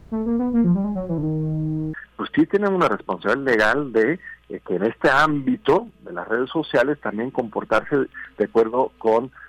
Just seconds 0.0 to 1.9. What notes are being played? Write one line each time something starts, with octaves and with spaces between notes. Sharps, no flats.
A3
A#3
B3
A#3
F3
G3
G#3
F#3
E3
D3
D#3